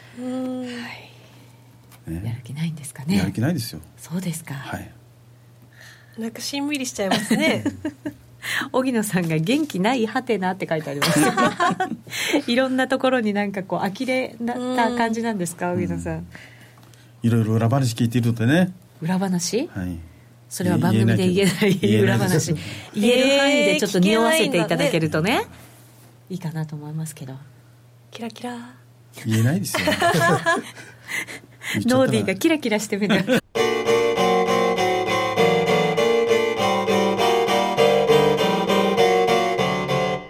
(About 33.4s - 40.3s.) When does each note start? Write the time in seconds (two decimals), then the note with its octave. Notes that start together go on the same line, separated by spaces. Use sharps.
33.55 A#2 A3 D4 F#4
33.86 A#2 A3 D4 F#4
34.16 A#2 F#3 C4 F#4
34.46 A#2 F#3 C4 F#4
34.76 A2 F#3 C4 F#4
35.06 A2 F#3 C4 F#4
35.37 A1 A2 F#3 A#3 D4
35.66 A1 A2 F#3 A#3 D4
35.97 A#2 A3 D4
36.27 A#2 A3 D4
36.57 A2 G3 C4 F#4
36.87 A2 G3 C4 F#4
37.17 A#2 G3 A#3 D#4 F#4
37.47 A#2 G3 A#3 D#4 F#4
37.77 D2 D3 G3 A#3 D#4
38.08 D2 D3 G3 A#3 D#4
38.37 A#1 A2 G3 C4 D#4
38.68 A#1 A2 G3 C4 D#4
38.97 A#2 F#3 A#3 F#4
39.28 A#2 F#3 A#3 F#4
39.58 D2 C3 F#3
39.88 D2 C3 F#3